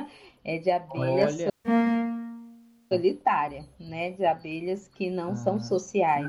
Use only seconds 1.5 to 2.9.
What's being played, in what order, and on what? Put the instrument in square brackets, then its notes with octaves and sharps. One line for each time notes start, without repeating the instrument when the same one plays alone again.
[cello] A#3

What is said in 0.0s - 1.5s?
é de abelha Olha.